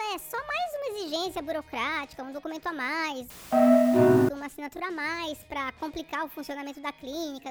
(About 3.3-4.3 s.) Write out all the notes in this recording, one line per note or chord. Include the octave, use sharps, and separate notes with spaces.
B3 D#5 E5
F2 A2 C3 D#4 F#4